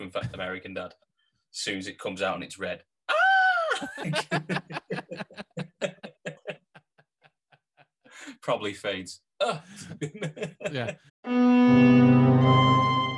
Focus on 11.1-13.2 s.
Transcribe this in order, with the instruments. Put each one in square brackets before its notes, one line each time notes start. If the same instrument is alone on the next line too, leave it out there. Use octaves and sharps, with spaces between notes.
[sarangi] B3
[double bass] G#1 C3
[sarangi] C6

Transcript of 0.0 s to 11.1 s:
from Fat American Dad as soon as it comes out and it's red. Probably fades. Ah. yeah,